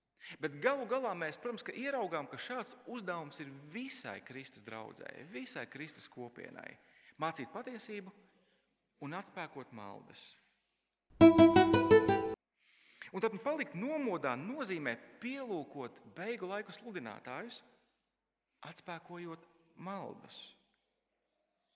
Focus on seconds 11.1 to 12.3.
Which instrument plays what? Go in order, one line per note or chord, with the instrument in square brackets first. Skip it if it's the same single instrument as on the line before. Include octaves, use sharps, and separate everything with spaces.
[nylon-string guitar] E4
E4
F#4
B4
A4
G4